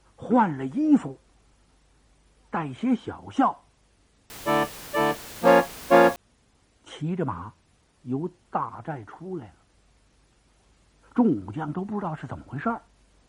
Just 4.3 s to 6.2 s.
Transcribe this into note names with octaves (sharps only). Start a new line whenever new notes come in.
D3 A3 E4 A4 D5
D3 A3 E4 A4 D5
F3 A#3 C#4 F4 C#5
F3 A#3 C#4 F4 C#5